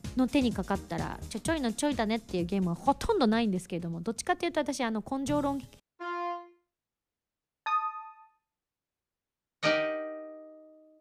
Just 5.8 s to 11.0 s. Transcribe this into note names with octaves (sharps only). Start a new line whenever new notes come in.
F4
A5 D#6
D#4 G4 A#4 D#5 F#5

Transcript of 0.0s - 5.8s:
の手にかかったらちょちょいのちょいだねっていうゲームはほとんどないんですけれどもどっちかっていうと私あの根性論